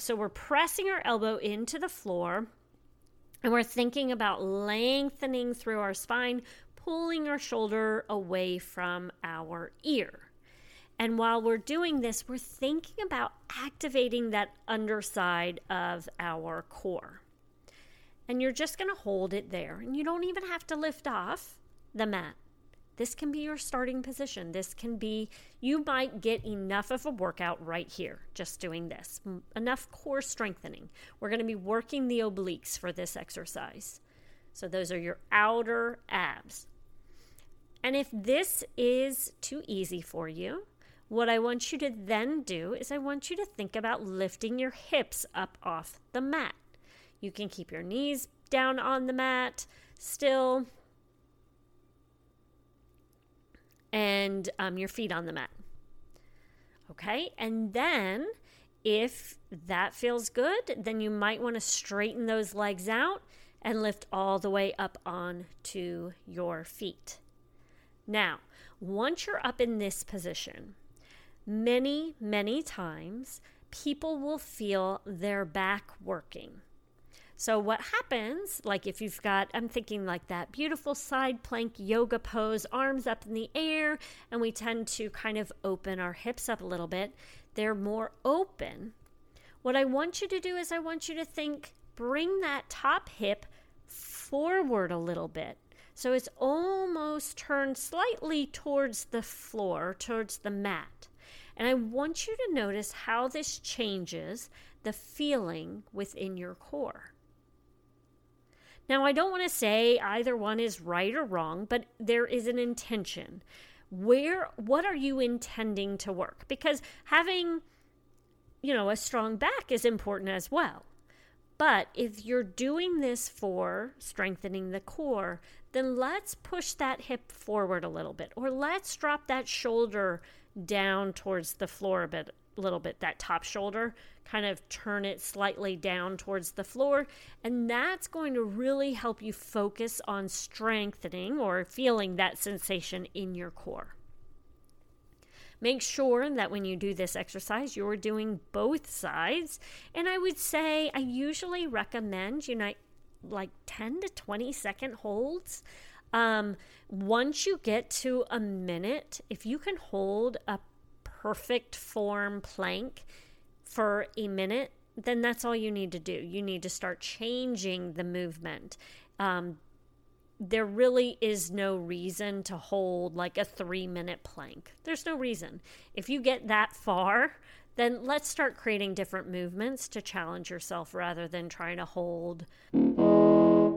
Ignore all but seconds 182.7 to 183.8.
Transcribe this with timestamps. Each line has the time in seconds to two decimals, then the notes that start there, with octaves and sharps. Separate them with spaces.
182.73 D#1
182.98 E2 G#3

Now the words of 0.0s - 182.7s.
So we're pressing our elbow into the floor and we're thinking about lengthening through our spine, pulling our shoulder away from our ear. And while we're doing this, we're thinking about activating that underside of our core. And you're just going to hold it there. And you don't even have to lift off the mat. This can be your starting position. This can be, you might get enough of a workout right here just doing this, enough core strengthening. We're going to be working the obliques for this exercise. So, those are your outer abs. And if this is too easy for you, what I want you to then do is I want you to think about lifting your hips up off the mat. You can keep your knees down on the mat still and um, your feet on the mat. Okay, and then if that feels good, then you might want to straighten those legs out and lift all the way up onto your feet. Now, once you're up in this position, many, many times people will feel their back working. So, what happens, like if you've got, I'm thinking like that beautiful side plank yoga pose, arms up in the air, and we tend to kind of open our hips up a little bit, they're more open. What I want you to do is, I want you to think, bring that top hip forward a little bit. So it's almost turned slightly towards the floor, towards the mat. And I want you to notice how this changes the feeling within your core. Now, I don't want to say either one is right or wrong, but there is an intention. Where, what are you intending to work? Because having, you know, a strong back is important as well. But if you're doing this for strengthening the core, then let's push that hip forward a little bit, or let's drop that shoulder down towards the floor a bit, little bit, that top shoulder, kind of turn it slightly down towards the floor. And that's going to really help you focus on strengthening or feeling that sensation in your core. Make sure that when you do this exercise, you're doing both sides. And I would say I usually recommend, you know, like 10 to 20 second holds. Um, once you get to a minute, if you can hold a perfect form plank for a minute, then that's all you need to do. You need to start changing the movement. Um, there really is no reason to hold like a three minute plank. There's no reason. If you get that far, then let's start creating different movements to challenge yourself rather than trying to hold